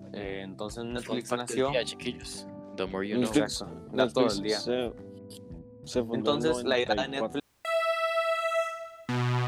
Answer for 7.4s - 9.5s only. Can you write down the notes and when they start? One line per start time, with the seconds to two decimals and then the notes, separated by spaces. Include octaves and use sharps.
7.65 E5
9.09 B2